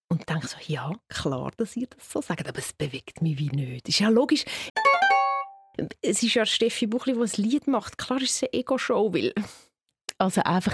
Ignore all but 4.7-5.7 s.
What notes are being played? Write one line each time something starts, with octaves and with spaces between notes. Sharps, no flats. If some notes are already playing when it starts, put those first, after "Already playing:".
A5
C#5
F5
G5
C#5